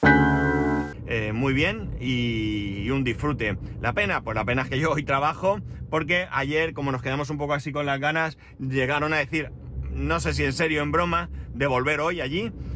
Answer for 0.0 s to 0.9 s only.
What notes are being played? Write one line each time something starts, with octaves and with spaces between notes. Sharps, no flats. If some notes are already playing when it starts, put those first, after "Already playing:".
D2 C#3 G#5 F#6 G6 B6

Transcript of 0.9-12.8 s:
eh, muy bien y, y, un disfrute. La pena, pues la pena es que yo hoy trabajo porque ayer, como nos quedamos un poco así con las ganas, llegaron a decir, no sé si en serio en broma, de volver hoy allí.